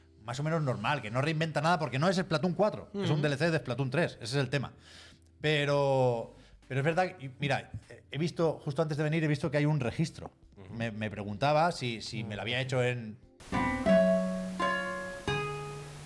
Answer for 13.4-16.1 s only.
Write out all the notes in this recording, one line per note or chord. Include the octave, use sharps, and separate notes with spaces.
D#1 B3 C4 D4 F4
F#3 C#5 E5
F4 C#5
D3 G#4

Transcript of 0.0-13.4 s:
más o menos normal, que no reinventa nada porque no es Splatoon 4, es un DLC de Splatoon 3, ese es el tema. Pero, pero es verdad, que- mira, he visto, justo antes de venir, he visto que hay un registro. me, me preguntaba si, si me lo había hecho en